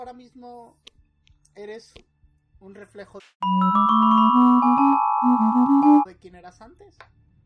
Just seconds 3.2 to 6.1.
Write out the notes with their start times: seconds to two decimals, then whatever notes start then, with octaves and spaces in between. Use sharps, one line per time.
3.42 F#3 B5
3.61 E6
3.73 G#3 D6
3.88 A3 C#6
4.02 B5
4.11 C#6
4.18 B5
4.32 B3
4.62 B3 G#5
4.78 C#4 A5
4.93 A5
5.23 B3
5.38 A3
5.53 B3
5.67 C#4
5.83 D4 G#5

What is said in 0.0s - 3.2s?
ahora mismo eres un reflejo